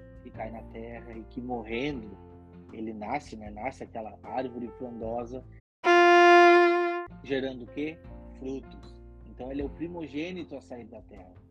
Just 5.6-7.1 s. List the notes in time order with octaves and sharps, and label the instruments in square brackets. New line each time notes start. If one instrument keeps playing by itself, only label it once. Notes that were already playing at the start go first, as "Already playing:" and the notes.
[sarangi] F4